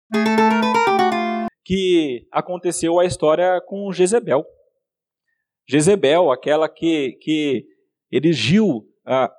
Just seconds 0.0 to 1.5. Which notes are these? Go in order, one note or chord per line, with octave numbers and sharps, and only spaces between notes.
A3 G#4
A4
A4
A#4
B4
A#4
A3 G4
F#4
F4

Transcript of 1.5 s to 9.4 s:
que aconteceu a história com Jezebel. Jezebel, aquela que, que erigiu uh,